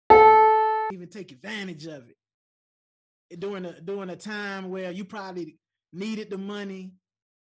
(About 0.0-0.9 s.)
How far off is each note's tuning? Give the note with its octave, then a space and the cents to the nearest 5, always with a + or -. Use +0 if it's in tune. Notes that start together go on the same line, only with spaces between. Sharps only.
A4 -15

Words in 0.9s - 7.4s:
even take advantage of it. During a during a time where you probably needed the money,